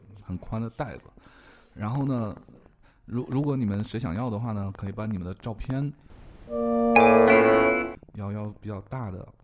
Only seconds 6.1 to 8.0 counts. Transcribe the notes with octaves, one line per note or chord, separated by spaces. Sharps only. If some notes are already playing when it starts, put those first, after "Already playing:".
A#3 D5
A2 G#5 D6
B3 C#4 E4 F4